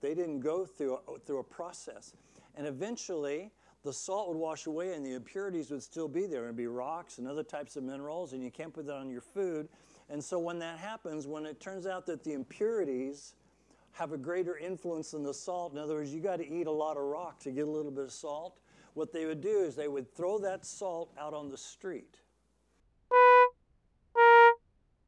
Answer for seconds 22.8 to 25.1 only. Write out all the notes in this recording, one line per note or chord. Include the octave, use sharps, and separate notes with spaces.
B4
A#4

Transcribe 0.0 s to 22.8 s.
They didn't go through a, through a process. And eventually, the salt would wash away and the impurities would still be there. And be rocks and other types of minerals and you can't put that on your food. And so when that happens when it turns out that the impurities have a greater influence than the salt in other words you got to eat a lot of rock to get a little bit of salt what they would do is they would throw that salt out on the street.